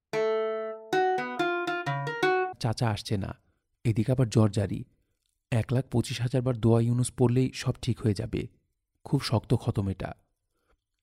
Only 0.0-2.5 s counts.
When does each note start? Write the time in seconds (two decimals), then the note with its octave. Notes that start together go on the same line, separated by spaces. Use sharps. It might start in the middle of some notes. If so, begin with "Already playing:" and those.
0.13 A3
0.93 F#4
1.18 B3
1.39 F4
1.67 F4
1.86 C#3
2.07 A#4
2.23 F#4